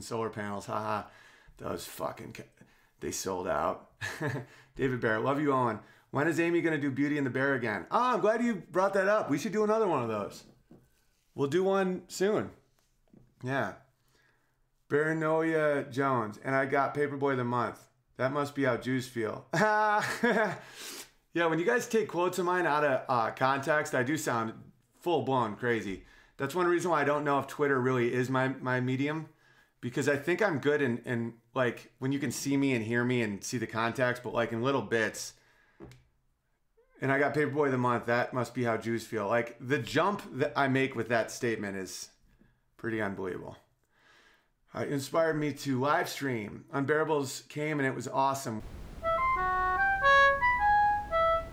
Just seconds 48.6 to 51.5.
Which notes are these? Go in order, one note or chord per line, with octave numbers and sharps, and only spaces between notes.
E5
C6
F#4
G5
C#5
B5
G#5
E5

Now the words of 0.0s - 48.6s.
solar panels. Haha. Those fucking they sold out. David Barrett, love you, Owen. When is Amy gonna do Beauty and the Bear again? Oh, I'm glad you brought that up. We should do another one of those. We'll do one soon. Yeah. Baranoia Jones, and I got Paperboy of the Month. That must be how Jews feel. Yeah, when you guys take quotes of mine out of uh, context, I do sound full blown crazy. That's one reason why I don't know if Twitter really is my my medium, because I think I'm good in in like when you can see me and hear me and see the context, but like in little bits. And I got Paperboy of the month. That must be how Jews feel. Like the jump that I make with that statement is pretty unbelievable. Uh, inspired me to live stream. Unbearables came and it was awesome.